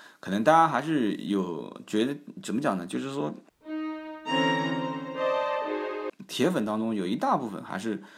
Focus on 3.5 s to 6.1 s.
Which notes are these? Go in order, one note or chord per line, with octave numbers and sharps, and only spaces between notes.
D#4
D3 E3 C4 C#4 E4 A#5
C5
C5 D5 D#5 A5
D#4 F#4 G#4 C5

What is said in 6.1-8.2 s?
铁粉当中有一大部分还是